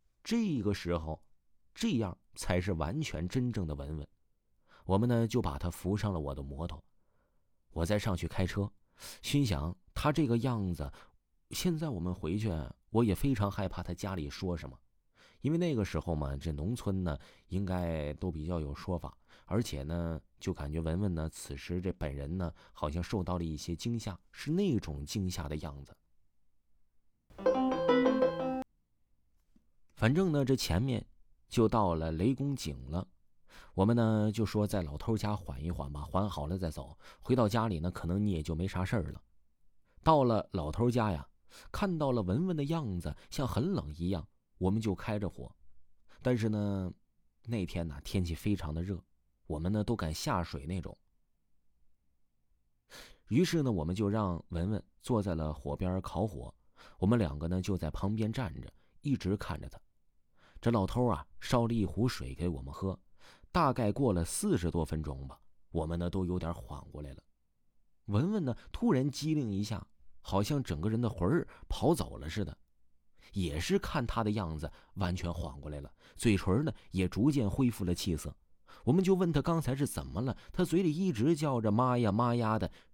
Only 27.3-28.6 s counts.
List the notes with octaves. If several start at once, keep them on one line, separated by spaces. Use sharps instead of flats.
G3
C5
C4
E3 C5
C4 B4
A3 C5
E3 C5
C4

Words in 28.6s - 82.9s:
反正呢，这前面就到了雷公井了。我们呢就说在老头家缓一缓吧，缓好了再走。回到家里呢，可能你也就没啥事儿了。到了老头家呀，看到了文文的样子像很冷一样，我们就开着火。但是呢，那天呢天气非常的热，我们呢都敢下水那种。于是呢，我们就让文文坐在了火边烤火，我们两个呢就在旁边站着，一直看着他。这老头啊烧了一壶水给我们喝。大概过了四十多分钟吧，我们呢都有点缓过来了。文文呢突然机灵一下，好像整个人的魂儿跑走了似的，也是看他的样子完全缓过来了，嘴唇呢也逐渐恢复了气色。我们就问他刚才是怎么了，他嘴里一直叫着妈呀妈呀的，